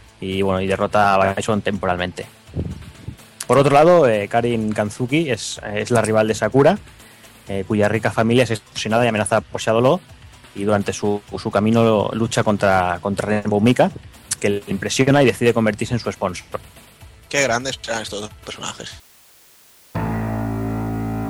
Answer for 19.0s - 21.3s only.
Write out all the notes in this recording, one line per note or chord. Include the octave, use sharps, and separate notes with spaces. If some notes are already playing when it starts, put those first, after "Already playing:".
A1